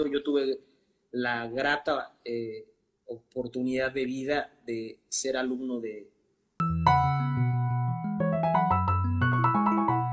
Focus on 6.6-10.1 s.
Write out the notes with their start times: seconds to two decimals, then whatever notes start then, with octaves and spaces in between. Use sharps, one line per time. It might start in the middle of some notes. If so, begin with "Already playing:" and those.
Already playing: E3 E6
6.70 E2
6.86 C#3 F#5 B5
7.04 C#3
7.20 B3
7.37 B2
7.54 B2
7.70 B2
7.88 E3
8.04 G#3
8.20 E3 C#5
8.32 E5
8.37 E3
8.43 E5 G#5
8.54 F#3 F#5 B5
8.71 F#2 B5 E6
8.88 F#2 B5 E6
9.05 B3
9.21 B2 C#6 F#6
9.32 C#6 F#6
9.38 E4
9.44 B5 E6
9.54 G#3 G#5 C#6
9.66 B5 E6
9.72 E4
9.77 G#5 C#6
9.88 B2 F#5 B5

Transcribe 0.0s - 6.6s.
Yo tuve la grata eh, oportunidad de vida de ser alumno de,